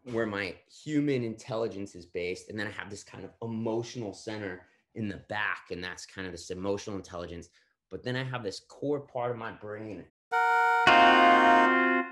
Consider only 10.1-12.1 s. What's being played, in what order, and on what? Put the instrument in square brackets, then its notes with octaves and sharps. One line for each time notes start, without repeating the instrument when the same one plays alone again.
[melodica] A#4 F#5
[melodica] A#3 D#4 [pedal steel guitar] C4 F4 F#4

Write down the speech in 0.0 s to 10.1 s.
where my human intelligence is based and then i have this kind of emotional center in the back and that's kind of this emotional intelligence but then I have this core part of my brain